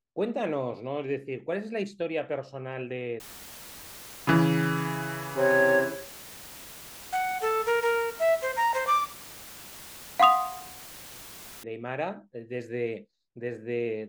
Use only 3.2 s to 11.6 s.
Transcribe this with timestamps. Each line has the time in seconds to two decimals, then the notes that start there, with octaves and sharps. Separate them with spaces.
4.27 C#3 E3
5.37 C3 C#5
7.12 F#5
7.42 A4
7.66 A#4
7.82 A#4
8.19 E5
8.42 C5
8.56 A#5
8.74 C5
8.87 D6
10.19 F5 F#5 C6 D#6 F7